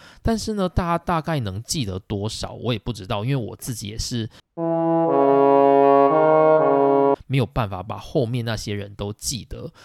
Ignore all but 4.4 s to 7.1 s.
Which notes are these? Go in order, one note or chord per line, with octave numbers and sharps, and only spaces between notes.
E3
C#3
D#3
C#3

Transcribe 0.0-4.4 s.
但是呢，大家大概能记得多少，我也不知道，因为我自己也是。